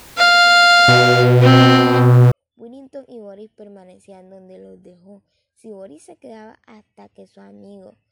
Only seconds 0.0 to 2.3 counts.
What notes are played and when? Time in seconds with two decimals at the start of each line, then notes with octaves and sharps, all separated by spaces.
0.18 F5
0.88 B2
1.42 C4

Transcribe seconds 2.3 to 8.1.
Winnington y Boris permanecían donde los dejó. Si Boris se quedaba hasta que su amigo